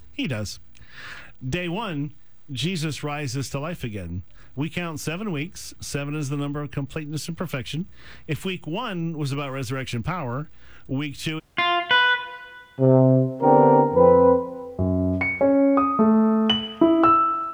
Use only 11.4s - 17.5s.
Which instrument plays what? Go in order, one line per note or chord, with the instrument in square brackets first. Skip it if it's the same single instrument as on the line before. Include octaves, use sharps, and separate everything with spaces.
[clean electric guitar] F4
B4
[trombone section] C3
D3 B3 C4 D4 G4 A#4
F2 C4 B4
[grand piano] F#2
C#7
C#4
D#6
A3
F#7
E4
E6